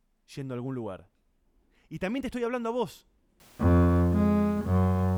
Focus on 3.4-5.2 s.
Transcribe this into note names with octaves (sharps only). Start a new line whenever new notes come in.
F2
G#3
F#2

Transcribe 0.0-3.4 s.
yendo a algún lugar. Y también te estoy hablando a vos,